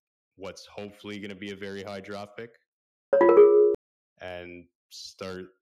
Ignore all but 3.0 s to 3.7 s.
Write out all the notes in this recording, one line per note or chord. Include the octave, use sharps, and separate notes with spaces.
C#5
F4
A#4
G#4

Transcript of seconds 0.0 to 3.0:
what's hopefully going to be a very high draft pick